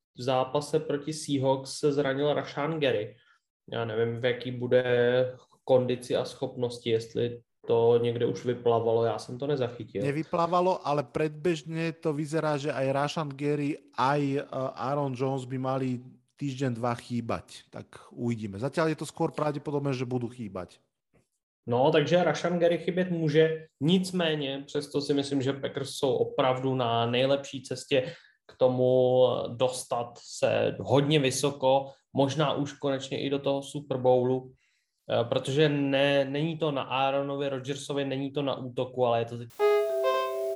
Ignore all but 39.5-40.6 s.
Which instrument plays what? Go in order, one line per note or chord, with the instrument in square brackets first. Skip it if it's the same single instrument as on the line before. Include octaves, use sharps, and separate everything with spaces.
[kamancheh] G#4 [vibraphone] E5
[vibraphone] G4
[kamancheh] C5
[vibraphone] C#5